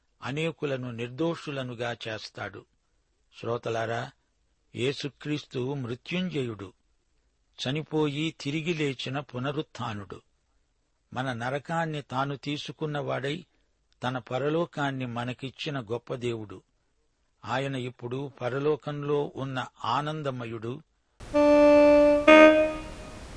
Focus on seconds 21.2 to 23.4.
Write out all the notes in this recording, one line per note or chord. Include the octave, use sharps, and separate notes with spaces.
D4
D#4